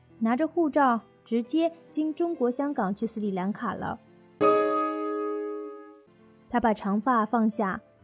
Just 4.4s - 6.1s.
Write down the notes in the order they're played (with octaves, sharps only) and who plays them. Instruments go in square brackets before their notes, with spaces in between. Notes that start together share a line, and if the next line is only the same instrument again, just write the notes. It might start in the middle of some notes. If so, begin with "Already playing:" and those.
[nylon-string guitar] D#4 [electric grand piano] G#4 C#5 D#6